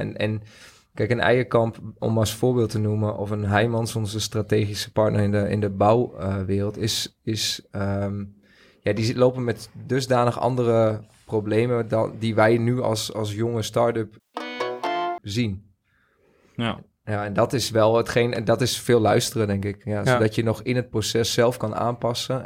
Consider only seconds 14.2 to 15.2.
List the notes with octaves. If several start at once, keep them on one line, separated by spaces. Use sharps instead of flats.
B3 D#4 D5
B2 E4 C#5
A3 D4 F4 E5 A5 C6